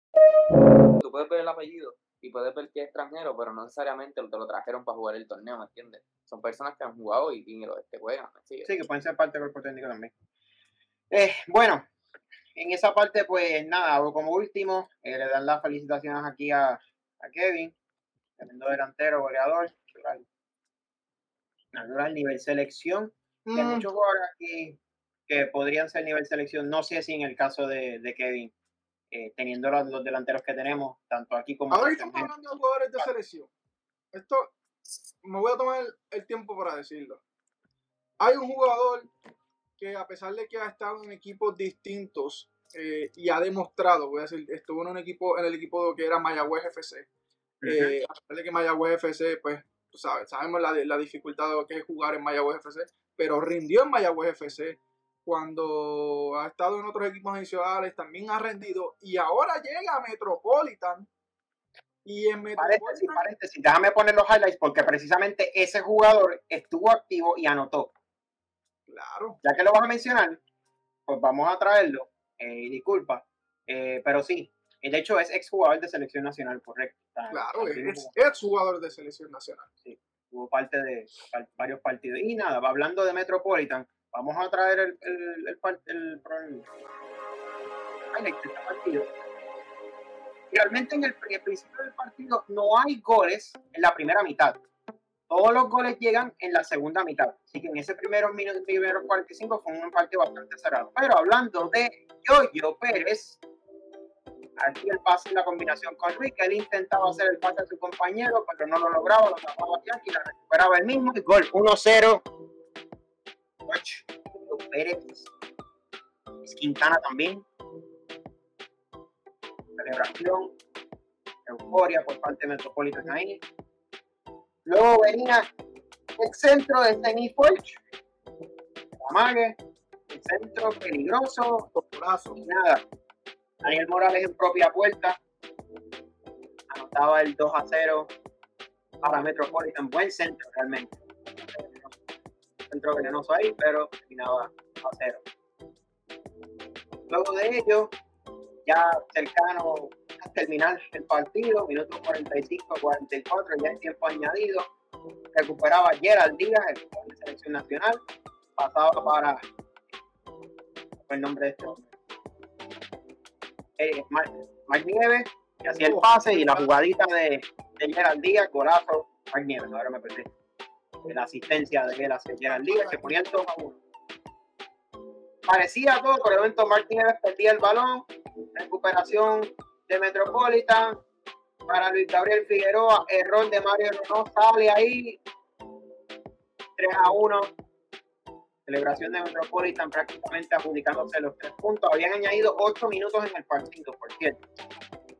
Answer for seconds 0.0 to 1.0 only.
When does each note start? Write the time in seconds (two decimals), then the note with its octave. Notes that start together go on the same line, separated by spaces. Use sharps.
0.16 D#5
0.51 D2 C#3 E3 A3 C5 C#5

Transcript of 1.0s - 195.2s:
Tú puedes ver el apellido y puedes ver que es extranjero, pero no necesariamente te lo trajeron para jugar el torneo, ¿me entiendes? Son personas que han jugado y, y oeste juegan, ¿me? Sí, que pueden ser parte del cuerpo técnico también. Eh, bueno, en esa parte, pues nada, como último, eh, le dan las felicitaciones aquí a, a Kevin, tremendo delantero, goleador, natural, natural, nivel selección. Y hay Mm, muchos jugadores aquí que podrían ser nivel selección, no sé si en el caso de, de Kevin, eh, teniendo los, los delanteros que tenemos, tanto aquí como Ahora en estamos hablando de jugadores de selección. Esto me voy a tomar el, el tiempo para decirlo. Hay un jugador que a pesar de que ha estado en equipos distintos eh, y ha demostrado, voy a decir, estuvo en un equipo, en el equipo que era Mayagüez FC. Eh, a pesar de que Mayagüez FC, pues, tú sabes, sabemos la, la dificultad de lo que es jugar en Mayagüez FC, pero rindió en Mayagüez FC. Cuando ha estado en otros equipos adicionales, también ha rendido. Y ahora llega a Metropolitan. Y en Paréntesis, Metropolitan. paréntesis, déjame poner los highlights porque precisamente ese jugador estuvo activo y anotó. Claro. ya que lo vas a mencionar, pues vamos a traerlo. Eh, disculpa, eh, pero sí, de hecho es exjugador de selección nacional, correcto. Claro, es, es jugador de selección nacional. Tuvo parte de varios partidos. Y nada, hablando de Metropolitan, vamos a traer el, el, el, el, este partido. Realmente en el, principio del partido no hay goles en la primera mitad. Todos los goles llegan en la segunda mitad. Así que en ese primeros minutos, primeros 45 fue un partido bastante cerrado. Pero hablando de Yoyo Pérez, aquí el pase en la combinación con Luis, que él intentaba hacer el pase a su compañero, pero no lo lograba, lo tapaba aquí, la recuperaba el mismo y gol 1-0. Watch, Yoyo Pérez. Es Quintana también. Celebración, euforia por parte de Metropolitan ahí. Luego venía el centro de Steny Forge. Amague, el centro peligroso, Brazo. y nada. Daniel Morales en propia puerta. Anotaba el 2 a 0 para Metropolitan. Buen centro realmente. Centro venenoso ahí, pero terminaba a 0. Luego de ello, ya cercano a terminar el partido, minutos 45, 44, ya en tiempo añadido, recuperaba Gerald Díaz, el jugador de selección nacional, pasaba para ¿cuál fue el nombre de este hombre? Eh, Mar- Nieves, que hacía el pase y la jugadita de, de Gerald Díaz, golazo, Marc Nieves, ahora me perdí. La asistencia de hacia Gerald Díaz, que ponía el 2 a 1. Parecía todo, por el momento Nieves perdía el balón, recuperación de Metropolitan para Luis Gabriel Figueroa, error de Mario no sale ahí, 3 a 1. Celebración de Metropolitan prácticamente adjudicándose los tres puntos. Habían añadido 8 minutos en el partido, por cierto.